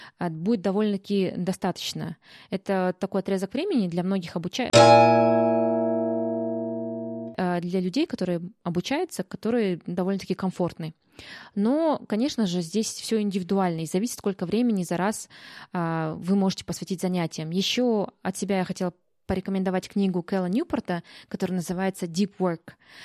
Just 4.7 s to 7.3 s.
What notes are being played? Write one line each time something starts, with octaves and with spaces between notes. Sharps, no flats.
A#2 E4 G#5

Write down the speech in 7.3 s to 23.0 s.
Э, для людей, которые обучаются, которые довольно-таки комфортны. Но, конечно же, здесь все индивидуально и зависит, сколько времени за раз вы можете посвятить занятиям. Еще от себя я хотела порекомендовать книгу Кэлла Ньюпорта, которая называется Deep Work.